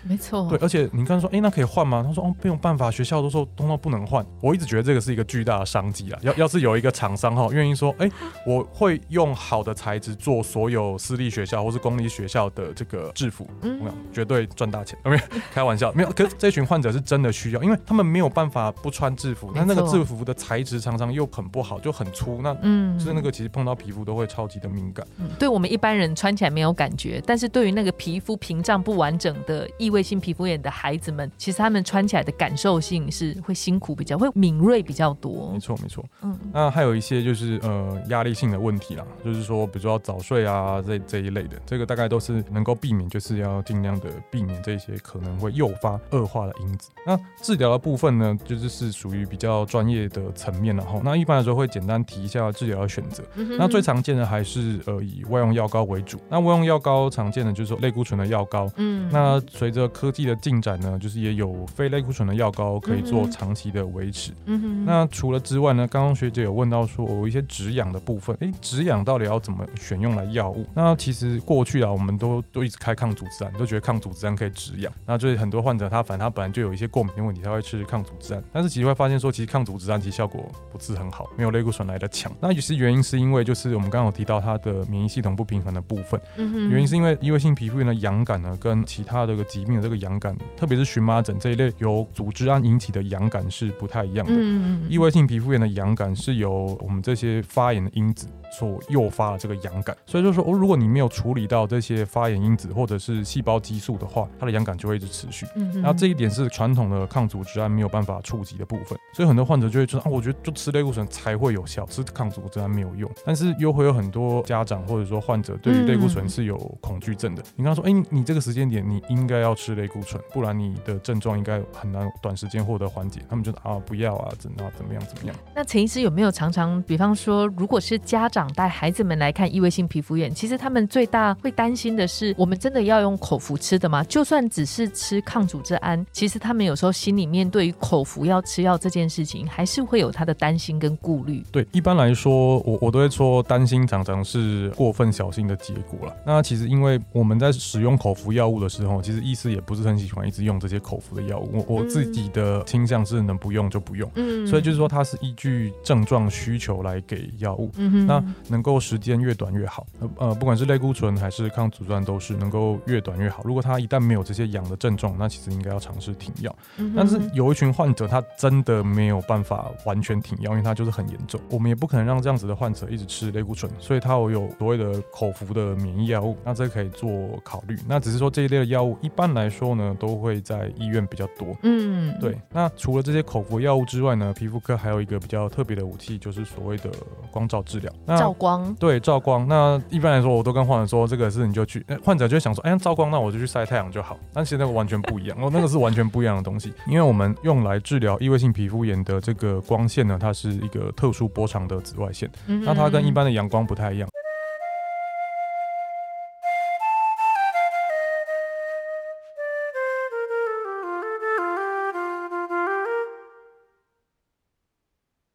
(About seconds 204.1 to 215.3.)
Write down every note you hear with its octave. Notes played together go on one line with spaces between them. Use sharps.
D5
D#5
F5
F5
A5
A5
G5
F5
F5
D#5
D#5
D5
C5
A#4
A#4
A4
G4
F4
A4
A4
F4
G4
F4
F4
F4
G4
A#4